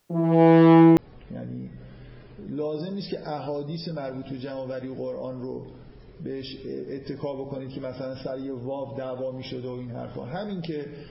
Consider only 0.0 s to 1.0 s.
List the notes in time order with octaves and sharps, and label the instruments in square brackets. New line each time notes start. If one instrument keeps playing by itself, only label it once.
[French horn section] E3